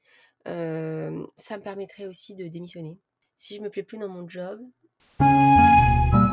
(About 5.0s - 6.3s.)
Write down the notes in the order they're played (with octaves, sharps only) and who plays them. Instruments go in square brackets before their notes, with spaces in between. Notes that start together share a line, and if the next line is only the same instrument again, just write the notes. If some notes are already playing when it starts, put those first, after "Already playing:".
[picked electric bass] C#3 C#4 [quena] G#5
[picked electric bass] F2 A#3
D1 B2
[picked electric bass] B2 G3 A#3 [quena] E6